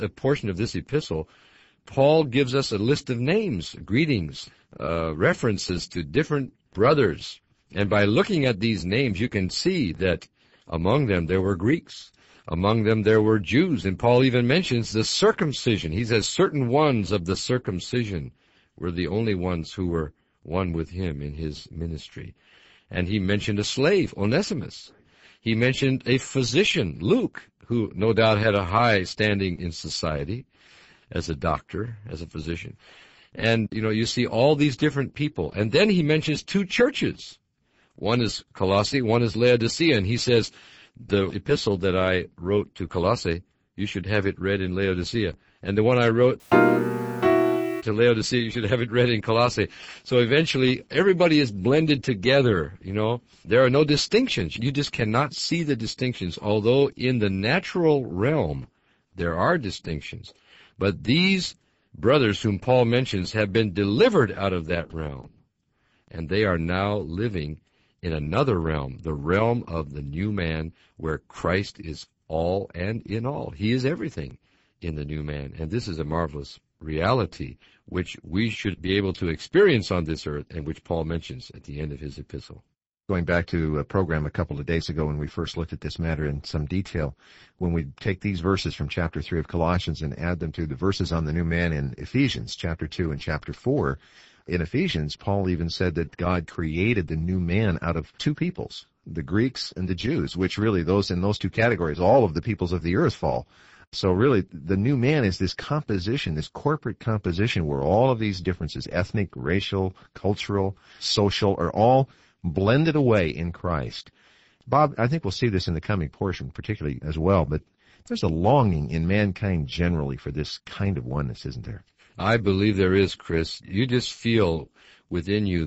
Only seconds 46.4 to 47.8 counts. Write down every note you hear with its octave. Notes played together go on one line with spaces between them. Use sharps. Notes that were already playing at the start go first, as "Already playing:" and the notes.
B2 G3 A#3 D#4 F4
E4 F#4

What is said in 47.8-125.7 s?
to Laodicea, you should have it read in Colossae. So eventually, everybody is blended together, you know. There are no distinctions. You just cannot see the distinctions, although in the natural realm, there are distinctions. But these brothers whom Paul mentions have been delivered out of that realm. And they are now living in another realm, the realm of the new man where Christ is all and in all. He is everything in the new man. And this is a marvelous reality which we should be able to experience on this earth and which Paul mentions at the end of his epistle. Going back to a program a couple of days ago when we first looked at this matter in some detail, when we take these verses from chapter 3 of Colossians and add them to the verses on the new man in Ephesians chapter 2 and chapter 4, in Ephesians, Paul even said that God created the new man out of two peoples, the Greeks and the Jews, which really those in those two categories, all of the peoples of the earth fall. So really, the new man is this composition, this corporate composition where all of these differences, ethnic, racial, cultural, social, are all blended away in Christ. Bob, I think we'll see this in the coming portion particularly as well, but there's a longing in mankind generally for this kind of oneness, isn't there? I believe there is, Chris. You just feel within you